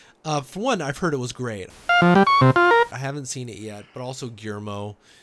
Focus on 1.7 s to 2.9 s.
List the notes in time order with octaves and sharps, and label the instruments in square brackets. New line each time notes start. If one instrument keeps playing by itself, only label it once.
[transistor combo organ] F5
F3
G3
C#6
C3
F4
A#4